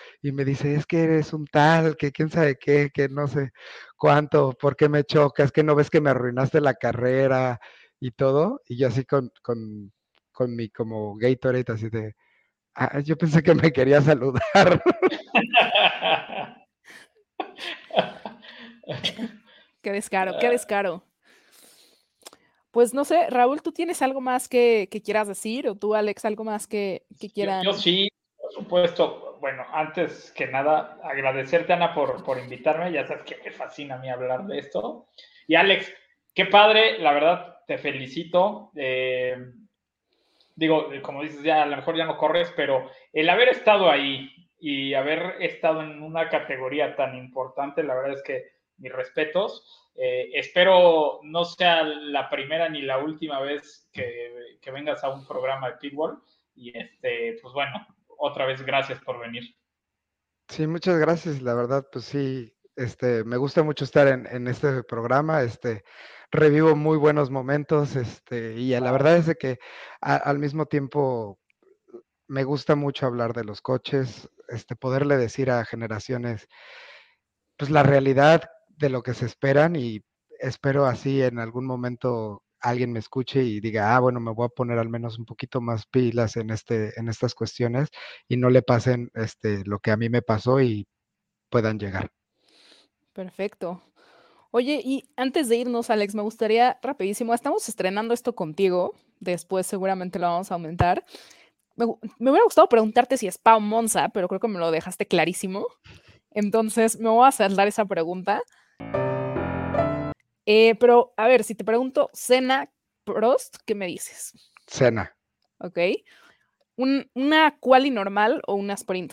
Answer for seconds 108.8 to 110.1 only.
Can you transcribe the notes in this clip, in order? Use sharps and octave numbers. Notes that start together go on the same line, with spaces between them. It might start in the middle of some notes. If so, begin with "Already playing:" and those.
Already playing: A1
C3 D5
F1
D5
D3 E5